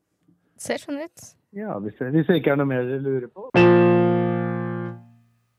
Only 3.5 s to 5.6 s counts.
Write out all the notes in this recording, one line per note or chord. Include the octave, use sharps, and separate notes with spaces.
A#2 F3 E7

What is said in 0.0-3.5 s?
Ser sånn ut. Ja, hvis det, hvis det ikke er noe mer du lurer på.